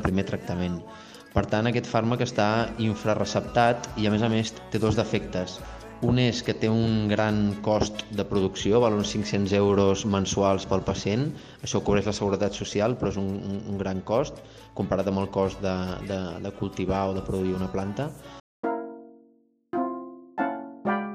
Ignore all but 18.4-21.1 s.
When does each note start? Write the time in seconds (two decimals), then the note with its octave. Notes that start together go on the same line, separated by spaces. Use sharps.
18.63 A#3 C#4 E4 A#4 F5
19.73 C4 E4 F4
20.38 A#3 C#4 E4 F5 F#5 A5
20.85 G#3 F#4 D5 F5 G5 B5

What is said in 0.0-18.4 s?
el primer tractament. Per tant, aquest fàrmac està infrareceptat i, a més a més, té dos defectes. Un és que té un gran cost de producció, val uns 500 euros mensuals pel pacient, això cobreix la seguretat social, però és un, un, gran cost comparat amb el cost de, de, de cultivar o de produir una planta.